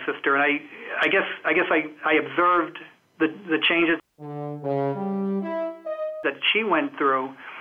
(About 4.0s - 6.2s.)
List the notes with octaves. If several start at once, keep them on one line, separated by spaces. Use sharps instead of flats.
D3
C#3
G3
E4
D#5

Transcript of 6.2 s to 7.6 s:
that she went through.